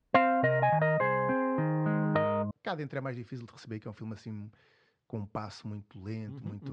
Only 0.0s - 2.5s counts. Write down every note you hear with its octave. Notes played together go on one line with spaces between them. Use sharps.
C4 C5 F5
C3 A#4 D#5
D#5 G#5
D#3
A#4 D#5
C2 G#4 C5
C4
D#3
G#3
G#2 A#4 D#5